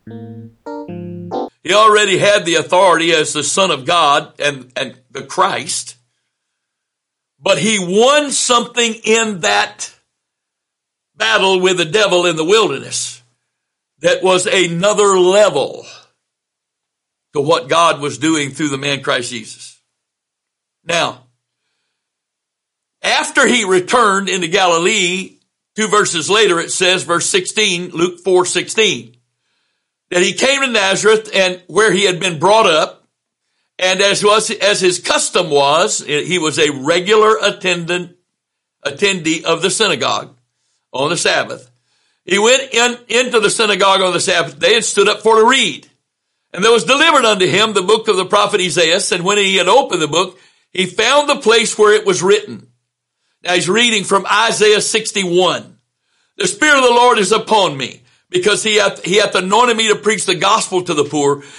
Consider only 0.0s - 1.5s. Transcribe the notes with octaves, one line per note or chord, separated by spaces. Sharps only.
A2 A#3
D4 A#4
G#2 F3
B3 C4 D4 F4 G4 A4